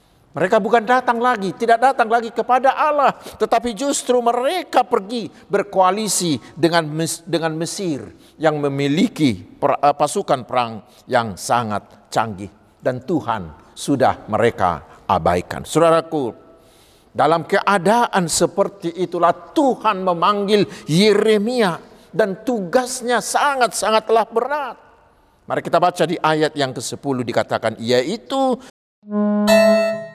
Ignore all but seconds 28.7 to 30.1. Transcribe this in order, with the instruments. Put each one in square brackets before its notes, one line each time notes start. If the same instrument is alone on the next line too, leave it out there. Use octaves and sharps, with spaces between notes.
[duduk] G#3
[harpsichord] E5 A5 A#5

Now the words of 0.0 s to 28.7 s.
Mereka bukan datang lagi, tidak datang lagi kepada Allah, tetapi justru mereka pergi berkoalisi dengan dengan Mesir yang memiliki eh, pasukan perang yang sangat canggih dan Tuhan sudah mereka abaikan. Saudaraku, dalam keadaan seperti itulah Tuhan memanggil Yeremia dan tugasnya sangat-sangatlah berat. Mari kita baca di ayat yang ke-10 dikatakan yaitu